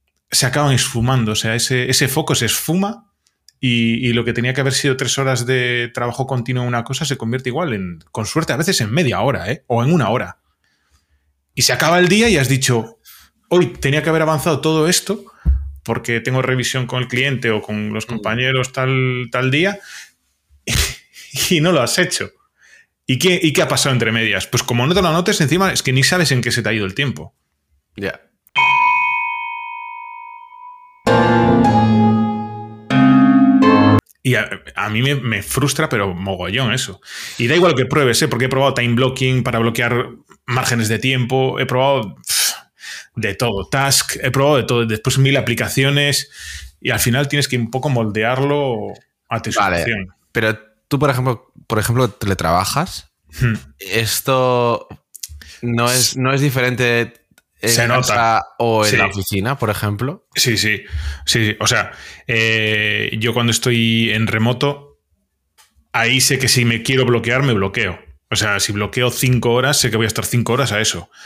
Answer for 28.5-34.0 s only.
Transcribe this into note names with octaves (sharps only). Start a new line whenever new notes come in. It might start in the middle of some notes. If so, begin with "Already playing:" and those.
A#5 B5 C#7 D#7 G7
A#2 E3 F3 A#3 D4
F#1 F2 A#3
A2 G#4
C#3 G#3 C4 C#4
G#2 D#3 A4 C5 C#5